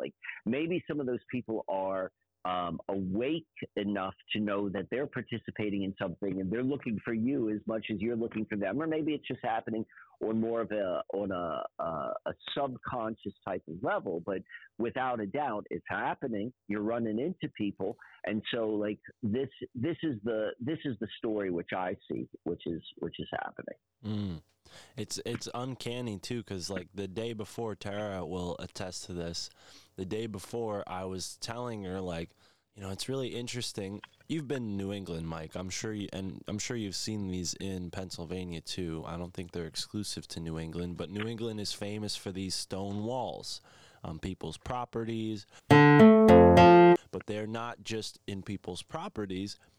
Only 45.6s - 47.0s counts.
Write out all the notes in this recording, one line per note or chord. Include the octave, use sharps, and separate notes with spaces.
D3
A3
F2
F3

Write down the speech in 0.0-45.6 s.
Like maybe some of those people are um, awake enough to know that they're participating in something and they're looking for you as much as you're looking for them, or maybe it's just happening on more of a on a, a, a subconscious type of level. But without a doubt, it's happening. You're running into people, and so like this this is the this is the story which I see, which is which is happening. Mm. It's it's uncanny too, because like the day before, Tara will attest to this. The day before, I was telling her like, you know, it's really interesting. You've been in New England, Mike. I'm sure you, and I'm sure you've seen these in Pennsylvania too. I don't think they're exclusive to New England, but New England is famous for these stone walls on people's properties.